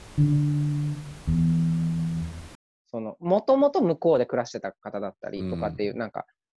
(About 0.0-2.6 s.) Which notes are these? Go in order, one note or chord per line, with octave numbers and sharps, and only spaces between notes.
D3
E2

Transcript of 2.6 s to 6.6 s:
その、もともと向こうで暮らしてた方だったりとかっていう、なんか、